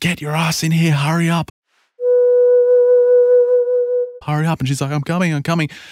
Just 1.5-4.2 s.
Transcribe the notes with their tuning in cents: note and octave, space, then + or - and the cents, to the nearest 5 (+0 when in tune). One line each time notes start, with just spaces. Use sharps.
B4 -10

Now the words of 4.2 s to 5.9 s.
Hurry up!" And she's like, "I'm coming! I'm coming!"